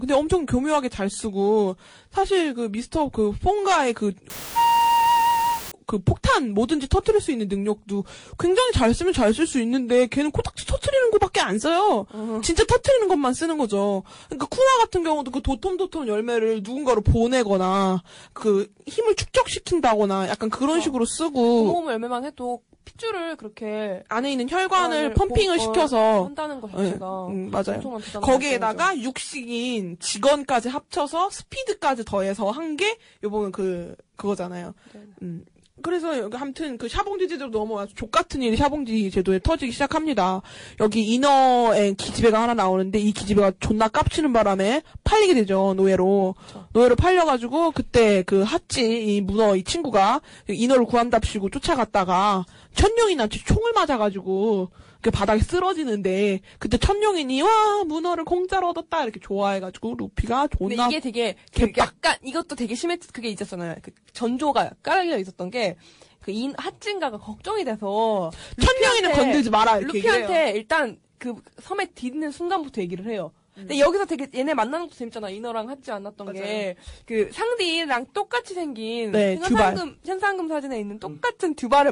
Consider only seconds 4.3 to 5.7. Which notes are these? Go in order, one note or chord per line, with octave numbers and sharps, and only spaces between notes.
A#5